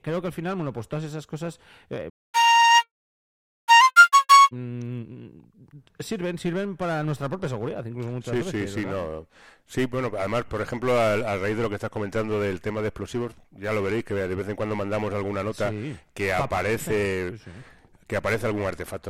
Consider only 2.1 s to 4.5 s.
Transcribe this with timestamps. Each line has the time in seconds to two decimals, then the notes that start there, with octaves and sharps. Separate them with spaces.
2.35 A#5
3.69 A#5
3.81 C6
3.97 F6
4.13 C#6
4.30 C#6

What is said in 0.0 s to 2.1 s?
creo que al final, bueno, pues todas esas cosas eh,